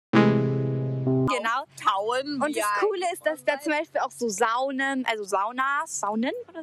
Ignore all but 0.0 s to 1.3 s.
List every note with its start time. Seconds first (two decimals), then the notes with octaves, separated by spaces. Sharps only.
0.13 A2 C3 E3 G#3
1.06 C3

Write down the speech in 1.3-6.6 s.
genau. Tauen. Und das Coole ist, dass da zum Beispiel auch so Saunen, also Saunas, Saunen oder